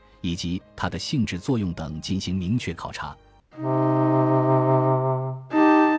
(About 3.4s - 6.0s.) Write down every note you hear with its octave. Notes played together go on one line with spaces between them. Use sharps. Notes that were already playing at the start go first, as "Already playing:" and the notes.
C3 D#4
D#4 G4 A5